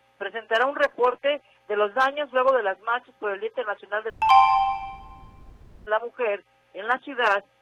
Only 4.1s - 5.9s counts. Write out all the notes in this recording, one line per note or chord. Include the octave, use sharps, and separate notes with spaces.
A5
G5 C6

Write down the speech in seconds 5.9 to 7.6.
la Mujer en la ciudad